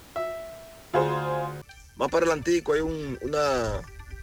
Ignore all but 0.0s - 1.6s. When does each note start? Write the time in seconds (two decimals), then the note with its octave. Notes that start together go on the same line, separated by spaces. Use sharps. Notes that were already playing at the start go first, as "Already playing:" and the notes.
0.16 E5
0.94 D2 F4 G#4 C5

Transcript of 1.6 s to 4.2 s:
Más para el antico hay un- una,